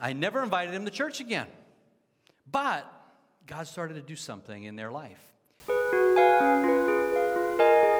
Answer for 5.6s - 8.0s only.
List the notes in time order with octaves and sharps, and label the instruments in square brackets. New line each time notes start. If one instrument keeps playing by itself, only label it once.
[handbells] G#4 B4
F#4
B4 F5 G#5
C#4
F4 B4
G#4
B4 F5
F4
A#4 D#5 G#5
G#4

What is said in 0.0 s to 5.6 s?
I never invited him to church again. But God started to do something in their life.